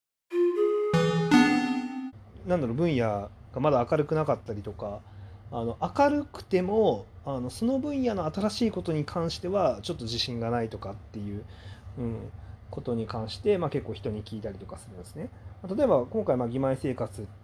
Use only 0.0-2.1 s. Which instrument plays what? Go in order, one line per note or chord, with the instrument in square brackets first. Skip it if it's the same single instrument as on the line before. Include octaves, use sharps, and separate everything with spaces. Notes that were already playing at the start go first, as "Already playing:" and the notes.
[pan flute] F4
G#4
[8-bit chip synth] E3
[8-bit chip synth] B3 D4 [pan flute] C4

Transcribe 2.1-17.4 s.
なんだろう分野がまだ明るくなかったりとかあの明るくてもあのその分野の新しいことに関してはちょっと自信がないとかっていう、うん、ことに関して、まあ、結構人に聞いたりとかするんですね。例えば今回「まあ、義妹生活」っ